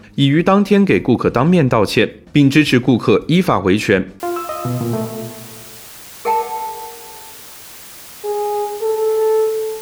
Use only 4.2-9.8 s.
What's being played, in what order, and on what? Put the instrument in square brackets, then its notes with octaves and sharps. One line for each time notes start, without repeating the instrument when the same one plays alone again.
[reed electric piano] F4
E6
D#5
B2
A#2
A3
[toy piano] G#4 A#4 E5 F#5 G5 A5
[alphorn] G#4
A4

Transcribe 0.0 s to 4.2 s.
已于当天给顾客当面道歉，并支持顾客依法维权。